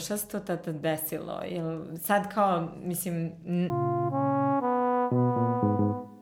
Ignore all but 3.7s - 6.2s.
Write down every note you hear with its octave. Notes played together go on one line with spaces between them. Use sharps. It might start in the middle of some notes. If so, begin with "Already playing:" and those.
Already playing: A#2 C#3 F4
C#4
B3
B2 B3
A#2
G#2
G#2